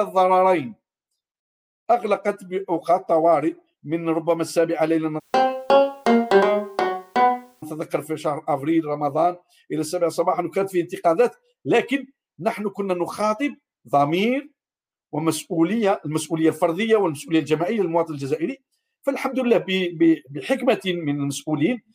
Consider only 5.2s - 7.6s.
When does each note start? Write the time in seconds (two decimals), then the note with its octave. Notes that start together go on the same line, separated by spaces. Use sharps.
5.34 C4
5.70 C#4
6.06 A#3
6.31 G3
6.42 G#3
6.79 F#3
7.16 B3